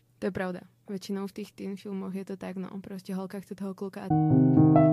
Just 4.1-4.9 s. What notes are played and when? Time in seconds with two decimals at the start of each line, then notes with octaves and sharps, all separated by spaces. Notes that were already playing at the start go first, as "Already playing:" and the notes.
Already playing: D#3 F#5
4.30 C3
4.57 D#3
4.76 E5